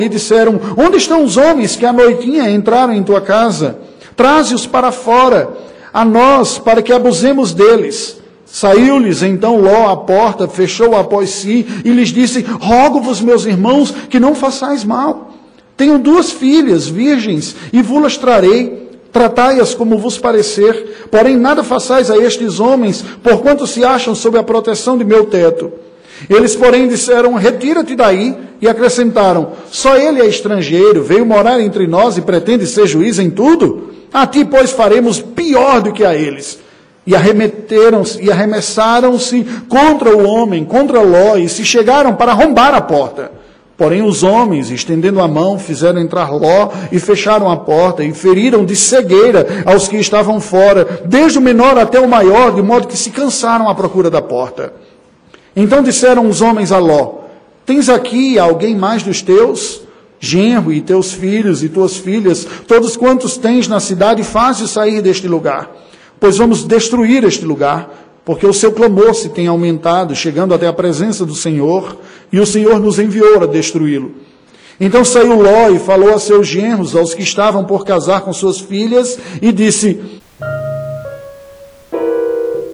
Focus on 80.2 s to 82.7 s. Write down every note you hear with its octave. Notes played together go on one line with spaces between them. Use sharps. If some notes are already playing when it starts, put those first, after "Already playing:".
D2 A2 C#3 D#5 F6
C#5
E4 F4 G4 A#4 B4 C#5